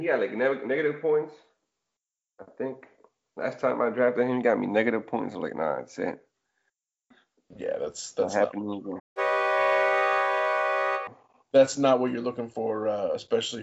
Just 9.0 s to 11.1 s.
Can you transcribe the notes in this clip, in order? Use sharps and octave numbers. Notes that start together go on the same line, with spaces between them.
G4 B4 C#5 D#5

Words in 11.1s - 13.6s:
that's not what you're looking for, uh, especially